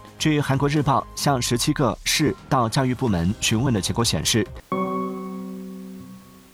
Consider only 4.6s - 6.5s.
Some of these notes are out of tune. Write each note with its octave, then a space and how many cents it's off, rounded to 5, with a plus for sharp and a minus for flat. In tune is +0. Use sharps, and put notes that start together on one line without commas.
F#3 +40 C4 -30 C#6 +0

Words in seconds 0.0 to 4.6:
据韩国日报向十七个市到教育部门询问的结果显示，